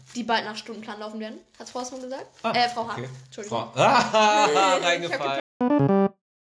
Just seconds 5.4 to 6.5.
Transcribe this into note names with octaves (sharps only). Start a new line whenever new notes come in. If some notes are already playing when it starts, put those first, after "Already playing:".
B3
D4
C#3
G3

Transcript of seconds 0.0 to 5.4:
die bald nach Stundenplan laufen werden. Hat's Frau Hausmann gesagt? Ah, äh, Frau H. okay. Entschuldigung. Frau, ah, ich habe reingefallen.